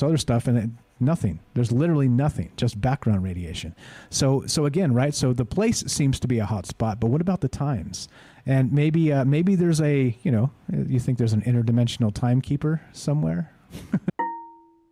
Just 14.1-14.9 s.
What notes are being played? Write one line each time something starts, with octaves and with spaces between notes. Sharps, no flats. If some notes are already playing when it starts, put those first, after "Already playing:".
E4